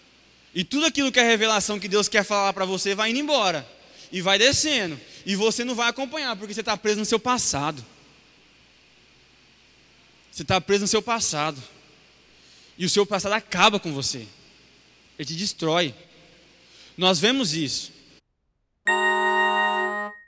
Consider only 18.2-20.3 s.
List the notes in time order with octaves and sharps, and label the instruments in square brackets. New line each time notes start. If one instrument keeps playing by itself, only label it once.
[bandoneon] G#3 [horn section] F#4 A#5 [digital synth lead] A#6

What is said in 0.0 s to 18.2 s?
E tudo aquilo que é revelação que Deus quer falar para você vai indo embora. E vai descendo. E você não vai acompanhar, porque você está preso no seu passado. Você está preso no seu passado. E o seu passado acaba com você. Ele te destrói. Nós vemos isso.